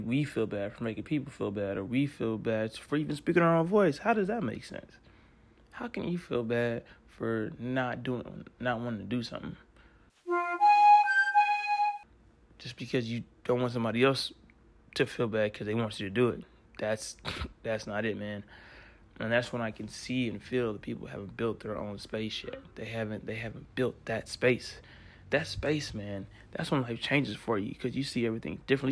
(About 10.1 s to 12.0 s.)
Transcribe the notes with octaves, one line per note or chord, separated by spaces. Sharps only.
F4
G#5
G6
G#5